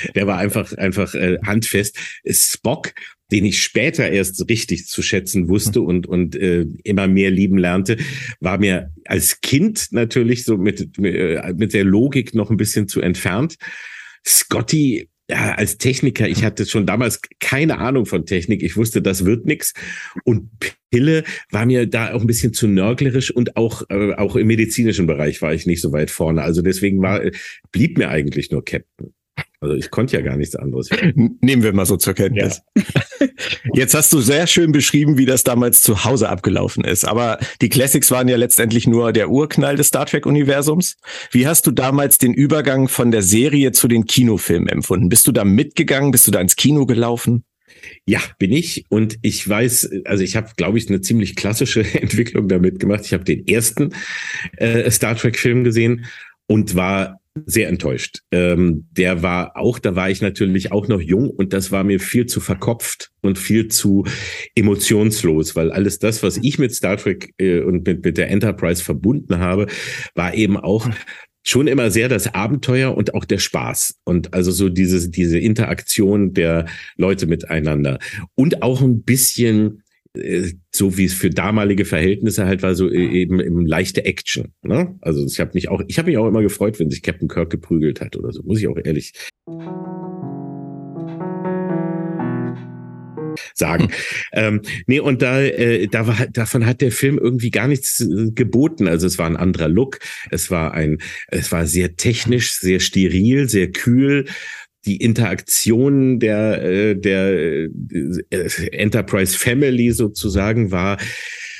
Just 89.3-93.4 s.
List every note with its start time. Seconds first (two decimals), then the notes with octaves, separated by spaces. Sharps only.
89.47 E3
89.66 F#3
89.84 F#3
90.03 F#3
90.22 C#3
90.96 E3
91.20 F#3
91.45 F#3
91.69 E3
92.19 B2
93.17 D#3